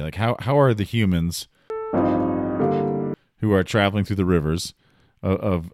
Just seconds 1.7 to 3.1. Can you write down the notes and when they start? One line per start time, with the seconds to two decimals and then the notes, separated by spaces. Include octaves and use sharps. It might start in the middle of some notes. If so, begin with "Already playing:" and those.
Already playing: A4
1.93 A1 G2 F3 C4 D#4
2.60 D3 G3 A#3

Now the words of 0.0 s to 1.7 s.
Like how how are the humans